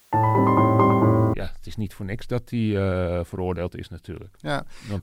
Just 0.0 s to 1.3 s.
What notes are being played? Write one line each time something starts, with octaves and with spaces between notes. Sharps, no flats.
A2 A5
B5
G3 C4 B5
C6
A2 C6
G3 C4 C6
C6
A2 C6